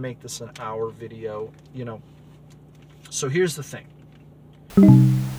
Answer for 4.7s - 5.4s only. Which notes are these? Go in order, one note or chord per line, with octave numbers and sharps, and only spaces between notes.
G3
D#4
C3